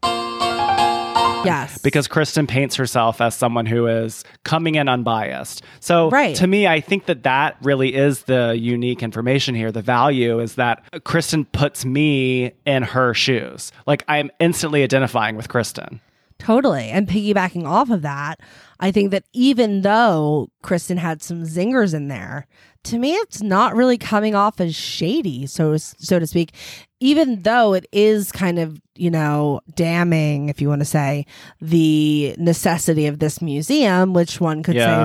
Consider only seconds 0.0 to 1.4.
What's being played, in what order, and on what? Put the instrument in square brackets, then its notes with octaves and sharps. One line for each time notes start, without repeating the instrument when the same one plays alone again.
[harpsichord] A#3 F4 C5 [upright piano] C6
[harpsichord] A#3 F4 C5 [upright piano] C#6
[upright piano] F5
G#5
G5
[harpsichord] A#3 F4 C5 [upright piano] G#5
[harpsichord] A#3 F4 C5 [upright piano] A#5
[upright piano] C6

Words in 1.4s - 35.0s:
Yes. Because Kristen paints herself as someone who is coming in unbiased. So Right. to me, I think that that really is the unique information here. The value is that Kristen puts me in her shoes. Like I'm instantly identifying with Kristen. Totally. And piggybacking off of that, I think that even though Kristen had some zingers in there, to me, it's not really coming off as shady, so so to speak. Even though it is kind of you know damning, if you want to say, the necessity of this museum, which one could Yeah.